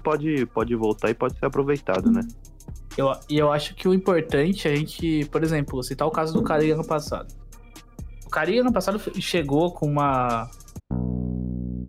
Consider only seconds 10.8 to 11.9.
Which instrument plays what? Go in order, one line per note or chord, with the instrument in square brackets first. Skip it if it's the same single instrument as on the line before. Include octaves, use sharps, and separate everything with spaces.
[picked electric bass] B1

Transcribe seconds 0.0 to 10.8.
pode pode voltar e pode ser aproveitado, né? Eu, e eu acho que o importante é a gente, por exemplo, citar o caso do Carilho ano passado. O Carilho ano passado chegou com uma